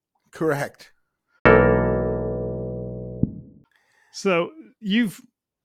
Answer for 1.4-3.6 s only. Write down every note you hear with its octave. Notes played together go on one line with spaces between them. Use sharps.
B1 E3 A#3 A4 A#4